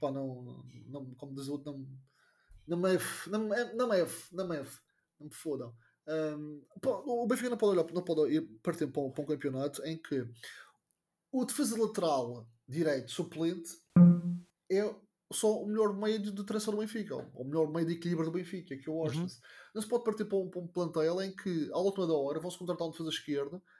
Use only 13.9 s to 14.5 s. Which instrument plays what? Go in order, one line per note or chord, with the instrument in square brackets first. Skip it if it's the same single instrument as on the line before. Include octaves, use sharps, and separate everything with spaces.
[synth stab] F3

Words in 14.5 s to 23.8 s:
é só o melhor meio de, de transição do Benfica, ou o melhor meio de equilíbrio do Benfica, que é o Ostens. Não se pode partir para um, para um plantel em que, à última da hora, vão-se contratar um defesa esquerdo